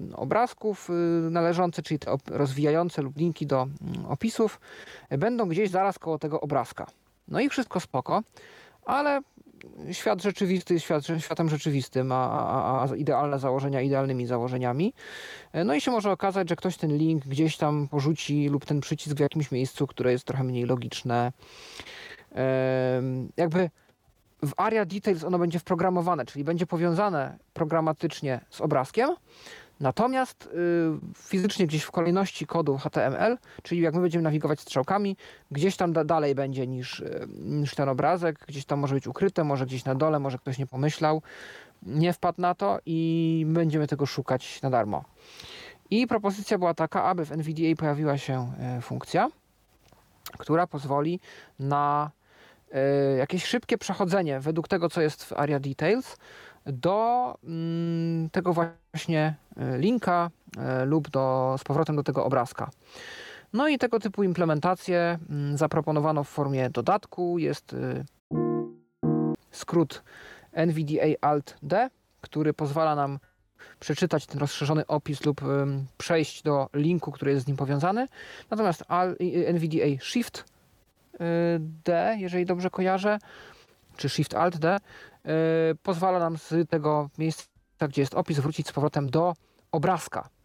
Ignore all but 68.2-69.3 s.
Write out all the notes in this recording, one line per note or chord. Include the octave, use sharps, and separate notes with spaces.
D#3 A#3 F4
D#3 A#3 F4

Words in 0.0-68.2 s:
obrazków należące, czyli te rozwijające lub linki do mm, opisów, będą gdzieś zaraz koło tego obrazka. No i wszystko spoko, ale świat rzeczywisty jest świat, światem rzeczywistym, a, a, a, idealne założenia idealnymi założeniami. No i się może okazać, że ktoś ten link gdzieś tam porzuci lub ten przycisk w jakimś miejscu, które jest trochę mniej logiczne. Jakby w area details ono będzie wprogramowane, czyli będzie powiązane programatycznie z obrazkiem, Natomiast y, fizycznie gdzieś w kolejności kodu HTML, czyli jak my będziemy nawigować strzałkami, gdzieś tam da dalej będzie niż, y, niż ten obrazek, gdzieś tam może być ukryte, może gdzieś na dole, może ktoś nie pomyślał, nie wpadł na to i będziemy tego szukać na darmo. I propozycja była taka, aby w NVDA pojawiła się y, funkcja, która pozwoli na jakieś szybkie przechodzenie według tego, co jest w Area Details, do mm, tego właśnie e, linka e, lub do, z powrotem do tego obrazka. No i tego typu implementacje mm, zaproponowano w formie dodatku. Jest e,